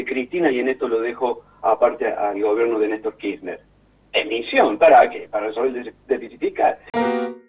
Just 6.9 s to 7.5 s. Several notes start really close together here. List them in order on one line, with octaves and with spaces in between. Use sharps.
A#3 A#4 B3 G4 F#4